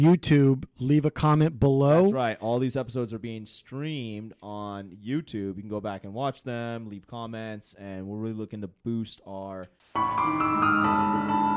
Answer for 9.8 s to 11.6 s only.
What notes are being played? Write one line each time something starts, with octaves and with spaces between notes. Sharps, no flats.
A1 B5 C#6
C6 D6
D#3
D6 E6
G#2
D#6 F6
G1 A5 B5
D3
A5 B5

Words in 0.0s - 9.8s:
YouTube, leave a comment below. That's right. All these episodes are being streamed on YouTube. You can go back and watch them, leave comments, and we're really looking to boost our